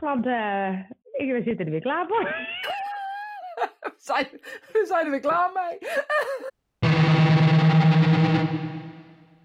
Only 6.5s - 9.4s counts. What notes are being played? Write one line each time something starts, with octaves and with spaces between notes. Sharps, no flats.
D#3 E3